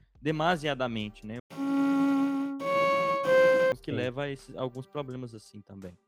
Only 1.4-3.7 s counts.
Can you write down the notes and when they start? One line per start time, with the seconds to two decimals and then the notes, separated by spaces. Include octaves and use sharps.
1.55 C#4
2.63 C#5
3.26 C5